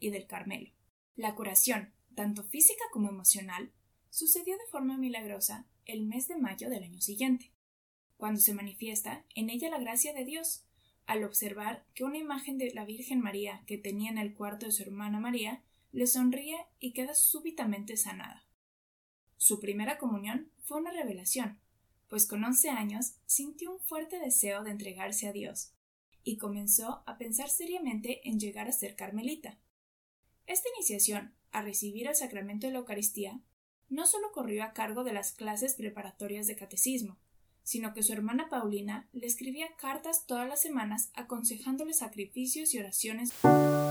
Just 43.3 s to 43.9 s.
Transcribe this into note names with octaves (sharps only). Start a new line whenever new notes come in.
D3 D4 F#4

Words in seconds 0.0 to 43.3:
y del Carmelo. La curación, tanto física como emocional, sucedió de forma milagrosa el mes de mayo del año siguiente, cuando se manifiesta en ella la gracia de Dios, al observar que una imagen de la Virgen María que tenía en el cuarto de su hermana María le sonríe y queda súbitamente sanada. Su primera comunión fue una revelación, pues con once años sintió un fuerte deseo de entregarse a Dios, y comenzó a pensar seriamente en llegar a ser carmelita. Esta iniciación a recibir el sacramento de la Eucaristía no solo corrió a cargo de las clases preparatorias de catecismo, sino que su hermana Paulina le escribía cartas todas las semanas aconsejándole sacrificios y oraciones